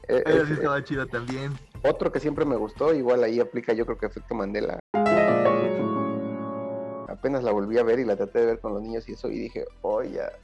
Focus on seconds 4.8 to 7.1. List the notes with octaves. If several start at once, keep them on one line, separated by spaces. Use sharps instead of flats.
G#3 F5
E5
F3
D#5
A#2 D5
G#3 C#5
F#3
A2
C#4